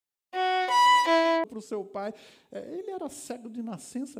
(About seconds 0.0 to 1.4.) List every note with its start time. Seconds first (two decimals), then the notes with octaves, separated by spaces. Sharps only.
0.35 F#4
0.71 B5
1.09 E4